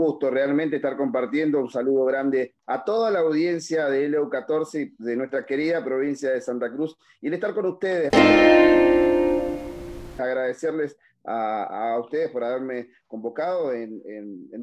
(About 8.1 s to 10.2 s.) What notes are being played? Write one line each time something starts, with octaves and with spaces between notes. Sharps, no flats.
C4 D4 D#4 F4